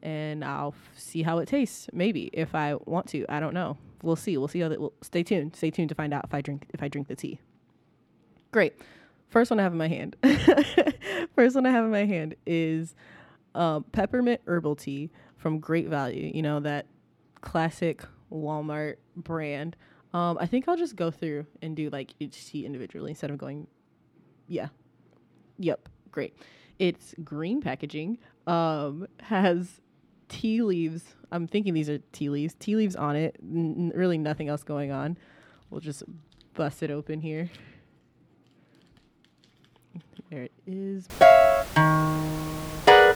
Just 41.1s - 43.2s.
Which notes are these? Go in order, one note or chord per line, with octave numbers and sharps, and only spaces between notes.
C#5 E5 F5
D#3
G#4 A#4 B4 D5 F#5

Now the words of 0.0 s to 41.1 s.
and I'll f- see how it tastes. Maybe if I want to, I don't know. We'll see. We'll see how that. We'll, stay tuned. Stay tuned to find out if I drink if I drink the tea. Great. First one I have in my hand. First one I have in my hand is um, peppermint herbal tea from Great Value. You know that classic Walmart brand. Um, I think I'll just go through and do like each tea individually instead of going, yeah, yep, great. It's green packaging. Um, has tea leaves. I'm thinking these are tea leaves. Tea leaves on it. N- really nothing else going on. We'll just bust it open here. There it is.